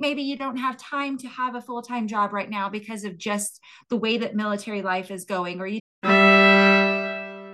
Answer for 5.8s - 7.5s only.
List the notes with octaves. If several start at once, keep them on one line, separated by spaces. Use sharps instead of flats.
G3 E5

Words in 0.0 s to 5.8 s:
maybe you don't have time to have a full-time job right now because of just the way that military life is going or you